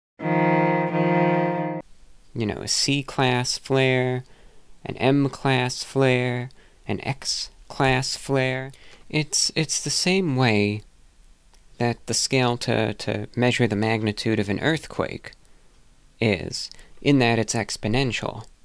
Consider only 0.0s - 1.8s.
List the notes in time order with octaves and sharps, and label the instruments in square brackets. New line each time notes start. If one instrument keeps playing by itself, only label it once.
[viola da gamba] D#3 F3
D#3 F3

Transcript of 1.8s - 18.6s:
you know, a C class flare, an M class flare, an X class flare. It's it's the same way that the scale to, to measure the magnitude of an earthquake is, in that it's exponential,